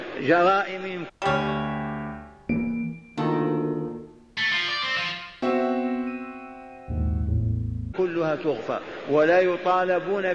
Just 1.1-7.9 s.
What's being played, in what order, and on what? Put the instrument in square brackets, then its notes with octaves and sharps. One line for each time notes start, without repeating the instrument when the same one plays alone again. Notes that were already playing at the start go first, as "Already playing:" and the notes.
[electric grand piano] D2 G4 E7 [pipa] G3 C#4
[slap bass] E3 A#3 [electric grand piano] D7
[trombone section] D2 [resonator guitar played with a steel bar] D#3 [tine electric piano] A#3 F4 A4
[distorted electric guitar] A3
F3
D5
C4
F3
[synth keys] B3 C5 [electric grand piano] C4 F#4 E5
[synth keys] D#7
A#1 D#2 G#2
A1 E2 A2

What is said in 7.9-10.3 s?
كلها تغفر ولا يطالبون